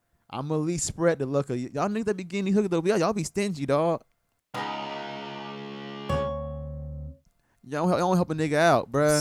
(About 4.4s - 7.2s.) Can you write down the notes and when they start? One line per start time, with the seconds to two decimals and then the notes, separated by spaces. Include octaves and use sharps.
4.54 C#2 G#3 B3 D#4
6.09 D2 C4 C#5